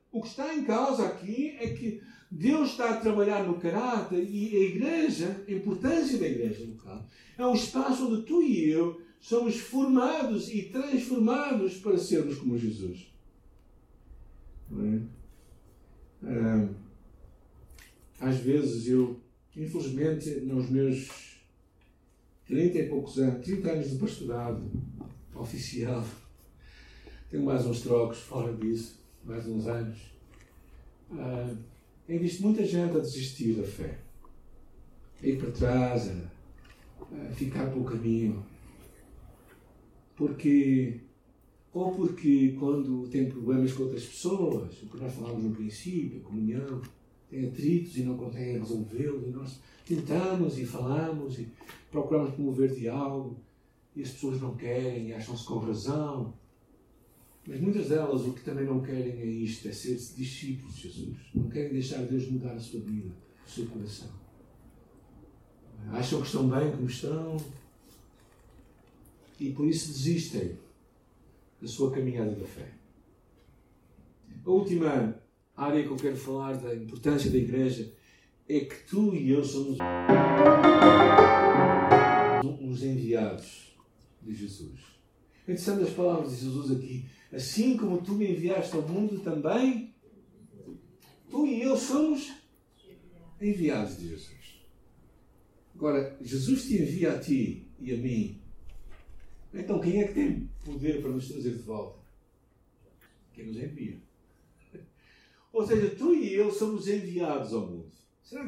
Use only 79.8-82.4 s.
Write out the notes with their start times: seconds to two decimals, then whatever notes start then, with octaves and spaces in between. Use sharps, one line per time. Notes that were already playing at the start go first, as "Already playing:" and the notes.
Already playing: F2
80.09 C#3 E3 G3
80.38 D4
80.45 G#1 D#4
80.63 D#4 F4
80.81 G#2 F3 G#3 D#4 F4
81.00 F4 G4
81.18 F#2 G4 A4
81.54 C#3 F#3
81.91 A#1 F#4 G#4